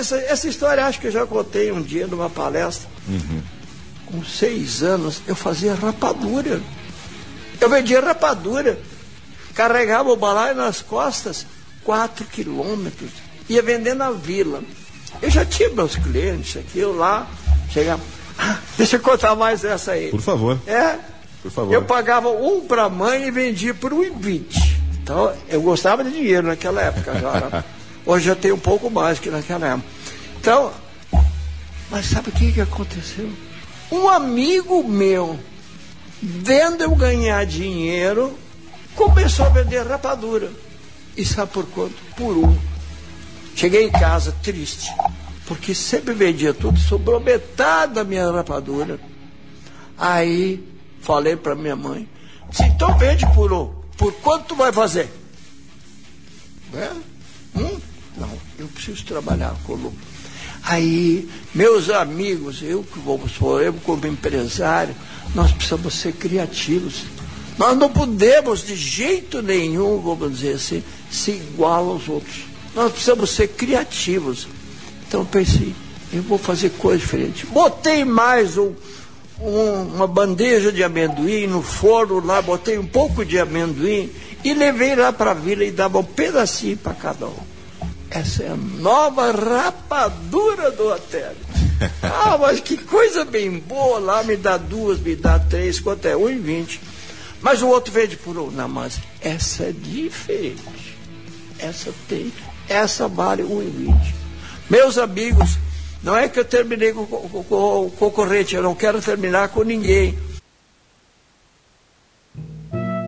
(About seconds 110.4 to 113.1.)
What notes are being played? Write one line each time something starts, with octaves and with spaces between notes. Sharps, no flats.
A#1 D#3
A#2 F#3 E5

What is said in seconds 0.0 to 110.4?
Essa, essa história acho que eu já contei um dia numa palestra. Uhum. Com seis anos eu fazia rapadura. Eu vendia rapadura, carregava o balaio nas costas, quatro quilômetros, ia vender na vila. Eu já tinha meus clientes aqui, eu lá, chegava. Ah, deixa eu contar mais essa aí. Por favor. É. Por favor. Eu pagava um para a mãe e vendia por 1,20. Então, eu gostava de dinheiro naquela época agora. Hoje eu tenho um pouco mais que naquela época. Então, mas sabe o que, que aconteceu? Um amigo meu vendo eu ganhar dinheiro, começou a vender rapadura. E sabe por quanto? Por um. Cheguei em casa triste, porque sempre vendia tudo, sobrou metade da minha rapadura. Aí falei para minha mãe, se então vende por por quanto tu vai fazer? É? Hum? Não, eu preciso trabalhar com. Aí, meus amigos, eu que vamos eu como empresário, nós precisamos ser criativos. Nós não podemos, de jeito nenhum, vamos dizer assim, se igual aos outros. Nós precisamos ser criativos. Então pensei, eu vou fazer coisa diferente. Botei mais um, um, uma bandeja de amendoim no forno lá, botei um pouco de amendoim e levei lá para a vila e dava um pedacinho para cada um. Essa é a nova rapadura do hotel. Ah, mas que coisa bem boa lá, me dá duas, me dá três, quanto é? Um e vinte. Mas o outro vende por um. Não, mas essa é diferente. Essa tem, essa vale um e vinte. Meus amigos, não é que eu terminei com, com, com o concorrente, eu não quero terminar com ninguém.